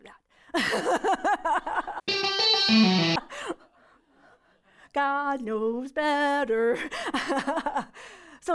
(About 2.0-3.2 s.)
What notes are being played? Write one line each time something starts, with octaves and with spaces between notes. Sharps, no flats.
G4
G4
A4
G4
A3
F#3
E3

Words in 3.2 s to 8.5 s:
God knows better. So